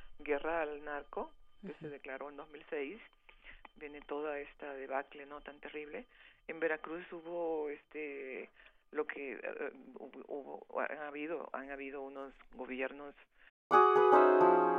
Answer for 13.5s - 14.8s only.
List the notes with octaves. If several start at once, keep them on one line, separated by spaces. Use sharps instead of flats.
F#4 G#4 F#5 D6
G#4 B4
C#4 D#4 C5 E5
F3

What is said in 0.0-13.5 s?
guerra al narco, que se declaró en 2006. Viene toda esta debacle, ¿no? Tan terrible. En Veracruz hubo, este, lo que eh, hubo, hubo- han habido, han habido unos gobiernos